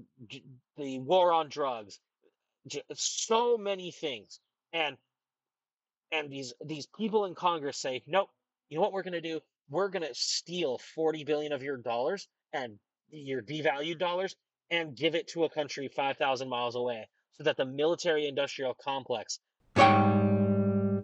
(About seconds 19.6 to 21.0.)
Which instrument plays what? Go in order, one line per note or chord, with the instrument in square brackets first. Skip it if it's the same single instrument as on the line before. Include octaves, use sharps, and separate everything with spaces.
[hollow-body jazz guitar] G#2 G3 C#5 F#5 G5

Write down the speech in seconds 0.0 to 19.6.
j- the war on drugs, j- so many things, and and these these people in Congress say, nope. You know what we're going to do? We're going to steal 40 billion of your dollars and your devalued dollars and give it to a country 5,000 miles away so that the military industrial complex